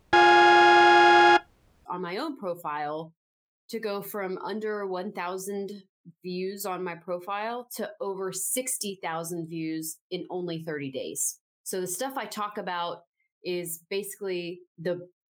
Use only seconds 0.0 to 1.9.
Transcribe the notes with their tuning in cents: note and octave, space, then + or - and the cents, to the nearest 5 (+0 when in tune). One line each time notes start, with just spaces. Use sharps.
F4 +0 F5 +25 G#5 +0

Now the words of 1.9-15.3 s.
on my own profile to go from under 1,000 views on my profile to over 60,000 views in only 30 days. So the stuff I talk about is basically the